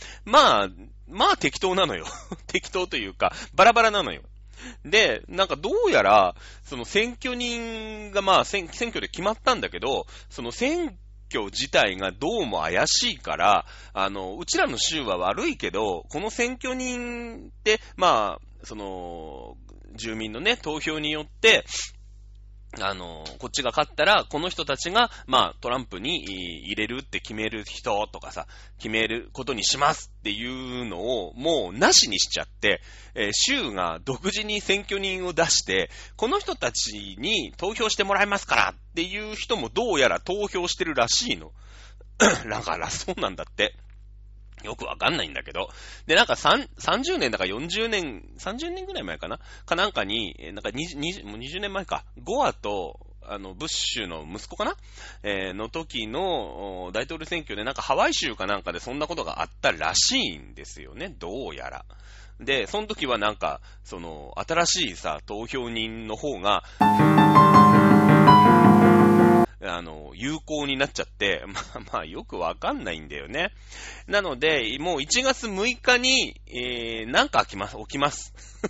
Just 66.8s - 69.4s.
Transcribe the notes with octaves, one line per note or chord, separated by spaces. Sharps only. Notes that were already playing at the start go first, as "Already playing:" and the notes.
G#2 A5
D#3 G3
G#2 A5
D#3 G3 C6
G#2 C6
D#3 G3
G#2
D#3 G3
G#2 B5
F3 A#3
G#2
F3 A#3
G#2
F3 A#3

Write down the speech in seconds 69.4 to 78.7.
あの、有効になっちゃって、 まあまあ、よくわかんないんだよね。なので、もう1月6日に、えー、なんか起きます、起きます。